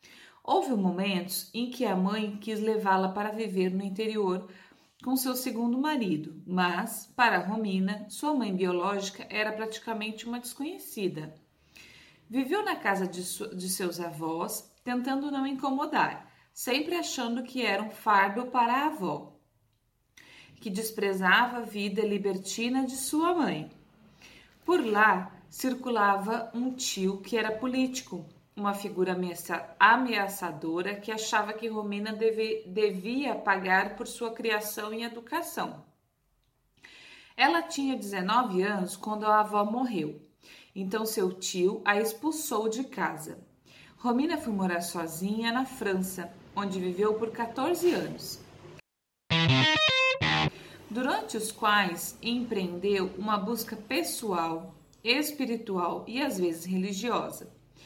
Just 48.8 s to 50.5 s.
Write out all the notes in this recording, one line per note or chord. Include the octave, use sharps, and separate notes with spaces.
E3
C3
D#4
D#5
C5
D#2